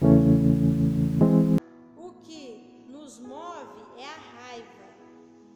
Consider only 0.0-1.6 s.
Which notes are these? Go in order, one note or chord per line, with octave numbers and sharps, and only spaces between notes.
E2 C#3 E3 A3 C#4
E3 G#3 C4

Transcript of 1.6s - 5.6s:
o que nos move é a raiva,